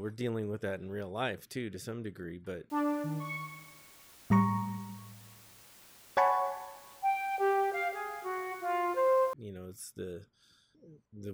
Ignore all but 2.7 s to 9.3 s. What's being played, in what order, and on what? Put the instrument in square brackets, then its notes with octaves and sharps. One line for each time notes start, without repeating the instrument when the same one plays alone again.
[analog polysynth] D4
D#3
C#6
[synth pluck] A2 G3 A#5 C#6
C#5 F#5 G#5 A5 B5 C#6
[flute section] G5
G4
F5
G#4
F#4
F4
C5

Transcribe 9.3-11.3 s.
you know, it's the the